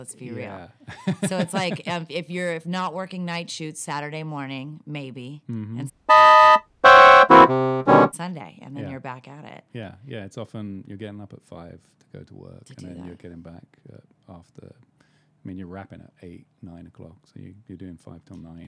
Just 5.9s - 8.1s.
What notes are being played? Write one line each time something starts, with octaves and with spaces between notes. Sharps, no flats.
D#5 A5 B5
C5 C#5 E5 F#5 G5
E3 A#3 C4 E4 F#4
C3
B2 D3 D#3 G3 C#4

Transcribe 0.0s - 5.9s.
Let's be Yeah. real. so it's like um, if you're if not working night shoots Saturday morning, maybe, and